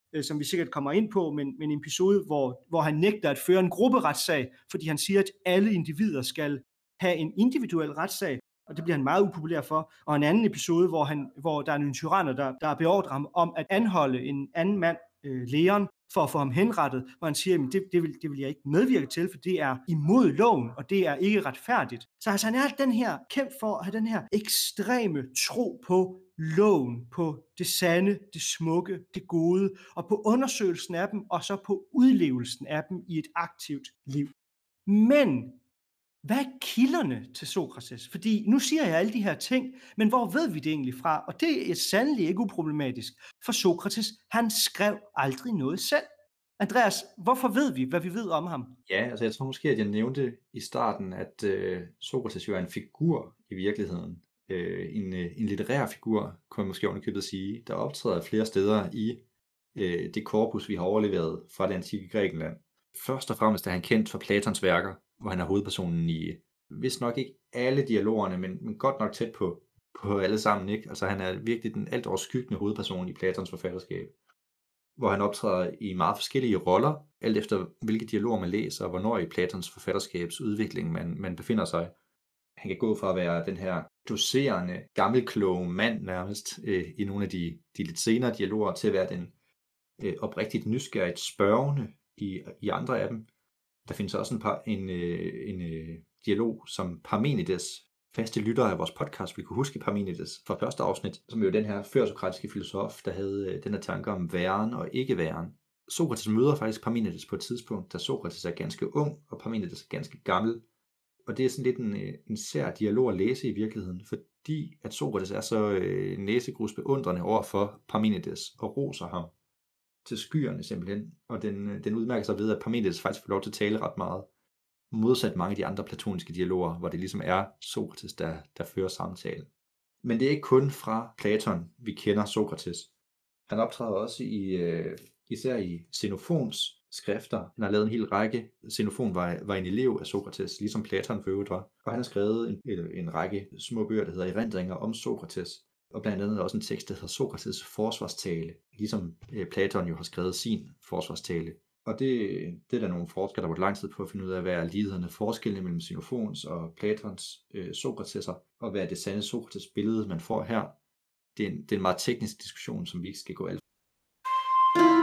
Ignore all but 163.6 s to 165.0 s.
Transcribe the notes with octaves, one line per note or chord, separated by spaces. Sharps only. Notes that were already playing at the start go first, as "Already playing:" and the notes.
C6
E4 F4